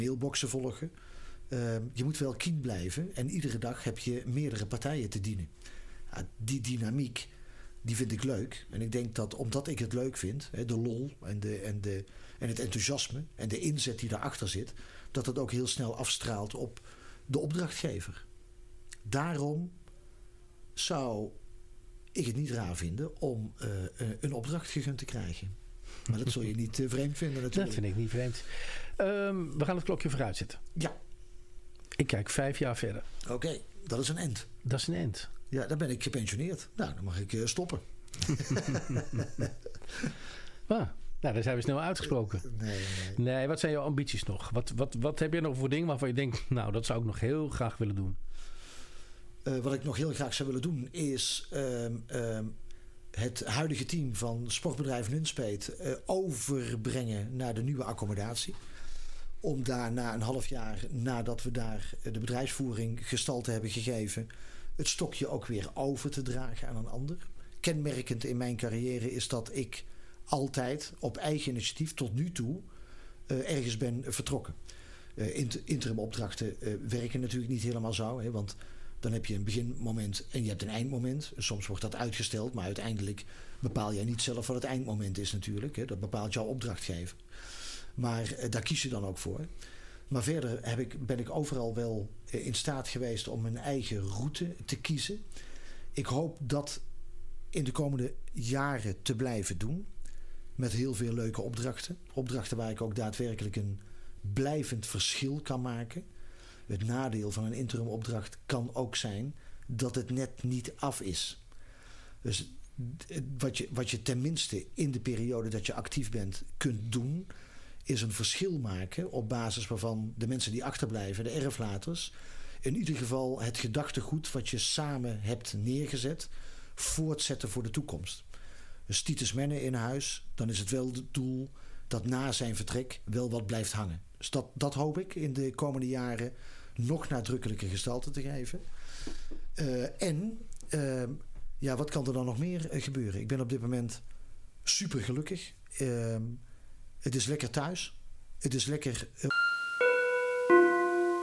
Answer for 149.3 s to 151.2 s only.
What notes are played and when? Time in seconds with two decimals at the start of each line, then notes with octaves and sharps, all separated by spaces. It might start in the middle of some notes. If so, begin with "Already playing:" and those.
149.31 F6
149.81 B4
150.50 F4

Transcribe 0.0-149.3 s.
mailboxen volgen. Eh, je moet wel keen blijven en iedere dag heb je meerdere partijen te dienen. Die dynamiek, die vind ik leuk. En ik denk dat omdat ik het leuk vind, hè, de lol en, de, en, de, en het enthousiasme en de inzet die daarachter zit, dat dat ook heel snel afstraalt op de opdrachtgever. Daarom zou ik het niet raar vinden om eh, eh, een opdracht gegund te krijgen. Maar dat zul je niet eh, vreemd vinden natuurlijk. Dat vind ik niet vreemd. Ehm, we gaan het klokje vooruit zetten. Ja. Ik kijk vijf jaar verder. Oké, dat is een end. Dat is een end. Ja, dan ben ik gepensioneerd. Nou, dan mag ik eh, stoppen. Ah, nou, daar zijn we snel uitgesproken. Nee, Nee, wat zijn jouw ambities nog? Wat, wat, wat heb je nog voor dingen waarvan je denkt... nou, dat zou ik nog heel graag willen doen? Eh, wat ik nog heel graag zou willen doen is ehm, ehm, het huidige team van Sportbedrijf Nunspeet eh, overbrengen naar de nieuwe accommodatie. Om daar na een half jaar nadat we daar eh, de bedrijfsvoering gestalte hebben gegeven, het stokje ook weer over te dragen aan een ander. Kenmerkend in mijn carrière is dat ik altijd op eigen initiatief tot nu toe eh, ergens ben vertrokken. Eh, int- interimopdrachten werken natuurlijk niet helemaal zo. Hè, want dan heb je een beginmoment en je hebt een eindmoment. Soms wordt dat uitgesteld, maar uiteindelijk bepaal jij niet zelf wat het eindmoment is natuurlijk. Hè. Dat bepaalt jouw opdrachtgever. Maar eh, daar kies je dan ook voor. Maar verder heb ik, ben ik overal wel eh, in staat geweest om mijn eigen route te kiezen. Ik hoop dat in de komende jaren te blijven doen. Met heel veel leuke opdrachten. Opdrachten waar ik ook daadwerkelijk een blijvend verschil kan maken. Het nadeel van een interimopdracht kan ook zijn dat het net niet af is. Dus wat je, wat je tenminste in de periode dat je actief bent kunt doen, is een verschil maken op basis waarvan de mensen die achterblijven, de erflaters, in ieder geval het gedachtegoed wat je samen hebt neergezet, voortzetten voor de toekomst. Dus Titus Menne in huis, dan is het wel het doel dat na zijn vertrek wel wat blijft hangen. Dus dat, dat hoop ik in de komende jaren nog nadrukkelijker gestalte te geven. Eh, en ehm, ja, wat kan er dan nog meer eh, gebeuren? Ik ben op dit moment super gelukkig. Ehm, het is lekker thuis. Het is lekker eh,